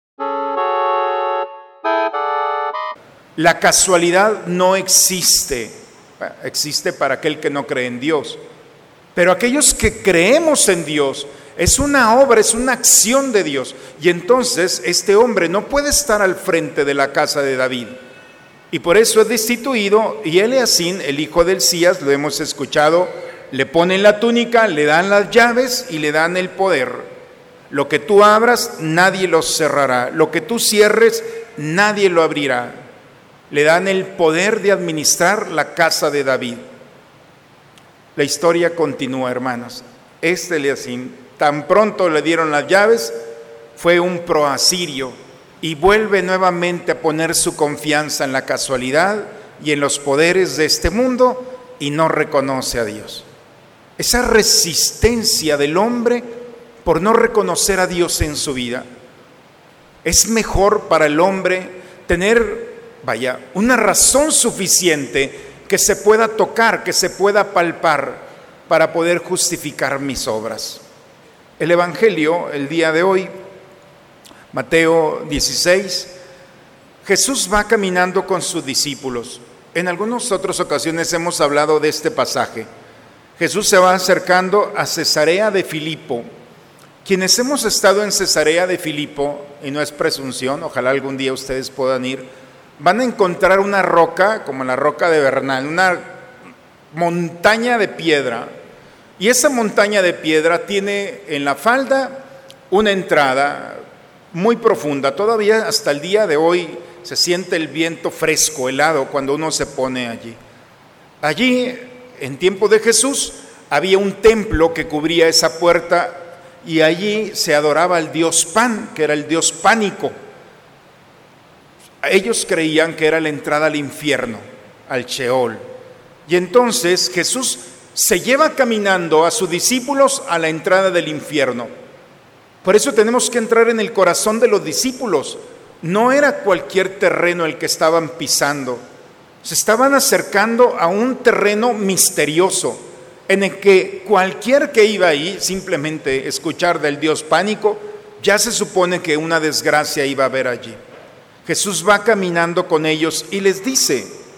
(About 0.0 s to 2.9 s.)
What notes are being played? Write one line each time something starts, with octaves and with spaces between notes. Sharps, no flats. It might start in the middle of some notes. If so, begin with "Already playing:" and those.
C#4 G#4 A4
F#4 G#4 A4 C#5
E4 G#4 A4 G5 G#5 D#6
G#4 A4 D5 F#5
D#5 B5 C6 D6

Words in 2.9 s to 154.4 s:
La casualidad no existe existe para aquel que no cree en Dios. Pero aquellos que creemos en Dios, es una obra, es una acción de Dios. Y entonces este hombre no puede estar al frente de la casa de David. Y por eso es destituido y Eleasín, el hijo del Cías, lo hemos escuchado, le ponen la túnica, le dan las llaves y le dan el poder. Lo que tú abras, nadie lo cerrará. Lo que tú cierres, nadie lo abrirá. Le dan el poder de administrar la casa de David. La historia continúa, hermanos. Este Eliasim, tan pronto le dieron las llaves, fue un proasirio y vuelve nuevamente a poner su confianza en la casualidad y en los poderes de este mundo y no reconoce a Dios. Esa resistencia del hombre por no reconocer a Dios en su vida. Es mejor para el hombre tener, vaya, una razón suficiente que se pueda tocar, que se pueda palpar para poder justificar mis obras. El Evangelio, el día de hoy, Mateo 16, Jesús va caminando con sus discípulos. En algunas otras ocasiones hemos hablado de este pasaje. Jesús se va acercando a Cesarea de Filipo. Quienes hemos estado en Cesarea de Filipo, y no es presunción, ojalá algún día ustedes puedan ir, van a encontrar una roca, como la roca de Bernal, una montaña de piedra. Y esa montaña de piedra tiene en la falda una entrada muy profunda. Todavía hasta el día de hoy se siente el viento fresco, helado, cuando uno se pone allí. Allí, en tiempo de Jesús, había un templo que cubría esa puerta y allí se adoraba al dios Pan, que era el dios pánico. Ellos creían que era la entrada al infierno, al Sheol. Y entonces Jesús se lleva caminando a sus discípulos a la entrada del infierno. Por eso tenemos que entrar en el corazón de los discípulos, no era cualquier terreno el que estaban pisando. Se estaban acercando a un terreno misterioso en el que cualquier que iba ahí, simplemente escuchar del Dios pánico, ya se supone que una desgracia iba a haber allí. Jesús va caminando con ellos y les dice,